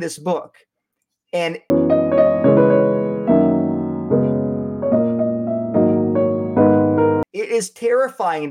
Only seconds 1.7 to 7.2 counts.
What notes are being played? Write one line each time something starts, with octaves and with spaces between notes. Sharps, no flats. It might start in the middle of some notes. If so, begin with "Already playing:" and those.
Already playing: F#2 E3 B3 C#5
D#5
C#5
D#5
C#3 E3 G#3 C#5
B4
C#5
F#2 D#3 F#3 A#3 E5
F#2 C#3 G#3 B3
C#5
A#2 A#3 D#5
D#5
E5
G#2 D#3 F#3 A#3 D#5
C#5
G#2 D#3 G#3 B3 B4
A#4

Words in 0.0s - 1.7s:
this book. And